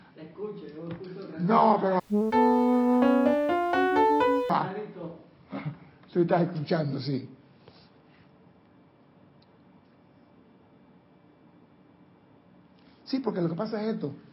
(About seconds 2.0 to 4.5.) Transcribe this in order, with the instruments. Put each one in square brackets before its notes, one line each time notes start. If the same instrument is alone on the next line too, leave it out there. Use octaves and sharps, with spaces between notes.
[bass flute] G#3
A3
[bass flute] B3 [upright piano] A4
[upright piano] C#4
D4
F4
[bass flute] C#4 [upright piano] F#4
[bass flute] D4
[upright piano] A4
[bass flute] D4
[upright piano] B4
[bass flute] C#4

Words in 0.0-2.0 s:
Escuche, yo escucho... No, pero...